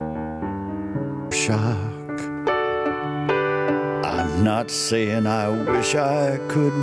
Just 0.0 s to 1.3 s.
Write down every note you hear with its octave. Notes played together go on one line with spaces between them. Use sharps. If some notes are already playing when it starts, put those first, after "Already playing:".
Already playing: D#2 A#3
D#2
G2
D#4
C#3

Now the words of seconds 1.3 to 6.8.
shock. I'm not saying I wish I could